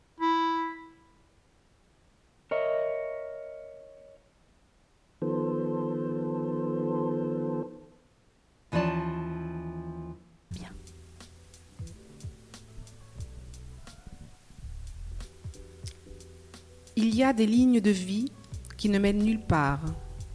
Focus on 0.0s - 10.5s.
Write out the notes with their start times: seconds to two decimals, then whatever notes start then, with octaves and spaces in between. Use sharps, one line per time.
0.20 E4
2.51 A#4 C#5 D#5 E5
5.22 D#3 F3 B3 A4 C5
8.72 D#2 E3 F3 C#4 D5 A5